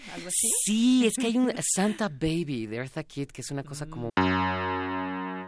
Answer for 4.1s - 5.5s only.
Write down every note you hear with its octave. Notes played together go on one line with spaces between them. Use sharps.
F#2